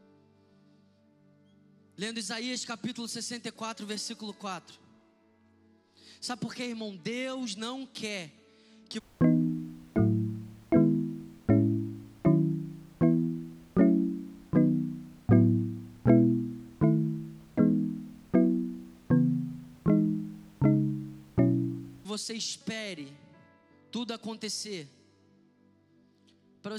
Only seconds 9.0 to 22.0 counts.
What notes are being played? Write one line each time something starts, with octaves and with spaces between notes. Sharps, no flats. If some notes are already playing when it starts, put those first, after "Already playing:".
E3 B3 D#4
A2 F#3 A3 E4
D#3 G#3 B3 E4
A2 G#3 C#4 E4
D#3 F#3 C#4 E4
E3 B3 E4
F#3 A3 C#4 E4
D#3 F#3 B3 D#4
A2 F#3 B3 E4
B2 G#3 B3 E4
D#3 A3 E4
E3 G#3 B3 D#4
F#3 B3 E4
C#3 E3 B3
E3 G#3 D#4
C#3 G#3 D#4
B2 F#3 C#4 E4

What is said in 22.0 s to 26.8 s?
você espere tudo acontecer. Para